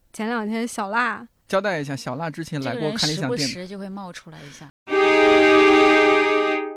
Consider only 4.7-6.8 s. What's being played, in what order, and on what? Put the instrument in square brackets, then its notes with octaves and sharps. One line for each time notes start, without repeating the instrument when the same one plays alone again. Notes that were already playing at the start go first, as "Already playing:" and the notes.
[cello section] D#4 G4 G#4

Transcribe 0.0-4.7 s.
前两天小辣交代一下，小辣之前来过看理想电台，时不时就会冒出来一下。